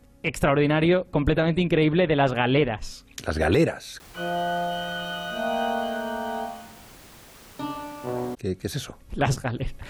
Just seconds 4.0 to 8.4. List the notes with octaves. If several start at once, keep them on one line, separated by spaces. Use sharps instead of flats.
F3 D#5 F#6
A3 A#3 G5
D4
B2